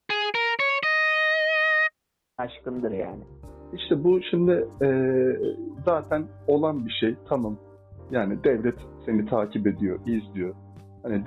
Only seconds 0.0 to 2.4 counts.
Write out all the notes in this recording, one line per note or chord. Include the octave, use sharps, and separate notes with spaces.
G#4
A#4
C#5
D#5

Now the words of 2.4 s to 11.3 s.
aşkındır yani. işte bu şimdi e, zaten olan bir şey tamam. Yani devlet seni takip ediyor, izliyor. Hani